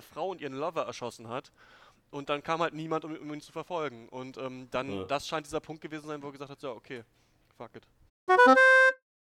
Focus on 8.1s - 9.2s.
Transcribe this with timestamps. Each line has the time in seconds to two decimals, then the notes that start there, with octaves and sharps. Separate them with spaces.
8.29 F#4
8.38 B4
8.47 C4
8.56 C5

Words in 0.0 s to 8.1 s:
Frau und ihren Lover erschossen hat. Und dann kam halt niemand, um, um ihn zu verfolgen. Und ähm, dann, Ja. das scheint dieser Punkt gewesen sein, wo er gesagt hat, ja, okay, fuck it.